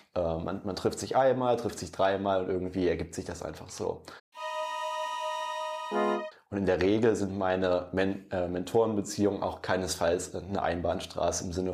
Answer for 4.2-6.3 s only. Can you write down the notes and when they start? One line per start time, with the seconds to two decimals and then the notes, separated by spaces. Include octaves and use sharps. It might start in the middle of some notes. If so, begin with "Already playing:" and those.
4.36 D#5 A#5 B5
5.92 G#3 B3 F4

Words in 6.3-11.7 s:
Und in der Regel sind meine Men äh, Mentorenbeziehungen auch keinesfalls eine Einbahnstraße im Sinne